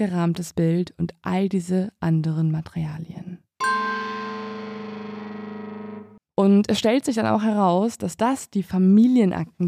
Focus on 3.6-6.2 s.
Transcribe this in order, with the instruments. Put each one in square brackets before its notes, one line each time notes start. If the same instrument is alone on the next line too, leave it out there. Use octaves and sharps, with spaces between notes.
[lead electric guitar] G#2 A4 [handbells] C6 G6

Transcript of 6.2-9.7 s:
Und es stellt sich dann auch heraus, dass das die Familienakten